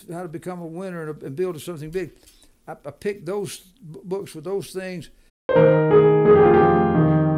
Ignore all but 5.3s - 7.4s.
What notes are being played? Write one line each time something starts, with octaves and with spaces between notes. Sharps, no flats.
C5
D#3 A#4
D#3 G#4
F2 G#4
G4
F4
G4
F2
D#3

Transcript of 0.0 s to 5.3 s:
how to become a winner and, and build something big. I, I picked those books with those things,